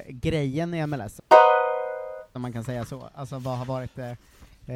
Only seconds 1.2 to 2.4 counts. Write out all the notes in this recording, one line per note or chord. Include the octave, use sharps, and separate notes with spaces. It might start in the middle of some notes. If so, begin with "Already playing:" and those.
B4 C5 D#5 F#5 A#5